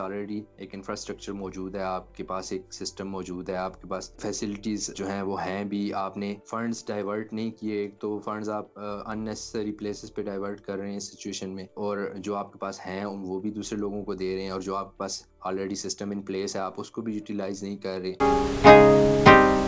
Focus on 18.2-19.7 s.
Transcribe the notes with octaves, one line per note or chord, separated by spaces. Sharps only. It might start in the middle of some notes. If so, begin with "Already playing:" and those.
Already playing: G3 C#4 G#4
C#3 G#3 D#4 G#4
G3 C4 D#4 G4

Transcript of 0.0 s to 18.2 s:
آلریڈی ایک انفراسٹرکچر موجود ہے، آپ کے پاس ایک سسٹم موجود ہے، آپ کے پاس فیسلٹیز جو ہیں، وہ ہیں بھی۔ آپ نے فنڈس ڈائیورٹ نہیں کیے تو فنڈز آپ اننیسری پلیسز پہ ڈائیورٹ کر رہے ہیں سچویشن میں اور جو آپ کے پاس ہیں وہ بھی دوسرے لوگوں کو دے رہے ہیں اور جو آپ کے پاس آلریڈی سسٹم ان پلیس ہے آپ اس کو بھی یوٹیلائز نہیں کر رہے.